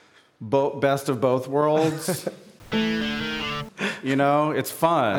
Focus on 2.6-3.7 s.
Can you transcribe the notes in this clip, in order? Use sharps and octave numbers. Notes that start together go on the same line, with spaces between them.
E3 A3
D3
D#3
D3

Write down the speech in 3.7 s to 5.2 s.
you know, it's fun.